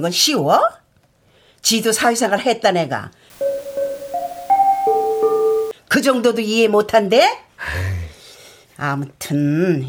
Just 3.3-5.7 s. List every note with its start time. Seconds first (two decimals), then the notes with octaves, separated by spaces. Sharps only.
3.41 C#5
3.77 C#5
4.14 F5
4.50 G5
4.87 A4
5.22 A4